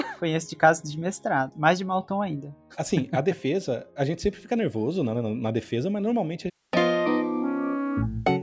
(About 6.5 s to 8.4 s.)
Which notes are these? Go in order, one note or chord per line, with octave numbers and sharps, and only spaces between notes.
F3 B3 F4 D#5
B3 D#4 D6
C#4
A#1 A2
C#3 F#3 A4 F#5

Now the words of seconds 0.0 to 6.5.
Conheço de casos de mestrado, mais de Malton ainda. Assim, a defesa, a gente sempre fica nervoso na, na, na defesa, mas normalmente a